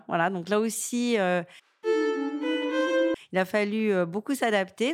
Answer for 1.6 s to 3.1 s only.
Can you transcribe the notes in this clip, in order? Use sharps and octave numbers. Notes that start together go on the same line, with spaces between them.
F4 A4
D#4
D4
C#4
D4
D#4 B4
D4
D#4 C5
F4
E4